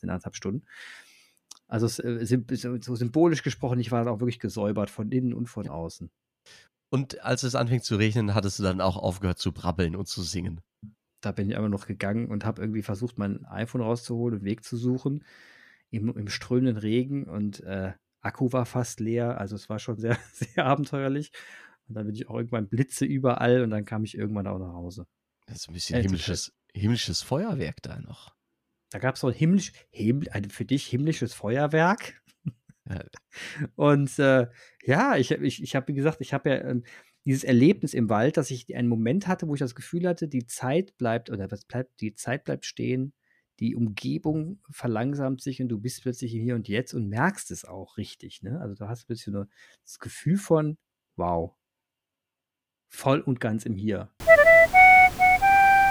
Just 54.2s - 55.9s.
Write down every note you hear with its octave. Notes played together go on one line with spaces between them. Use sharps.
E5
D5
E5
F#5
F#5
G5